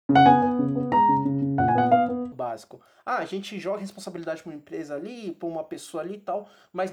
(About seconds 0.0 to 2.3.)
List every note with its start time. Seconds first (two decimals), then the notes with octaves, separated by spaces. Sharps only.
0.09 C#3
0.15 F#5
0.26 B3 G#5
0.42 B3
0.59 C#3
0.75 B3
0.92 G#3 A#5
1.08 C#3
1.25 C#3
1.42 C#3
1.58 A#2 F#5
1.68 G#5
1.75 B3 F#5
1.91 B3 F5
2.08 B3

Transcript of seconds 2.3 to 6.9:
básico. Ah, a gente joga responsabilidade para uma empresa ali, para uma pessoa ali e tal, mas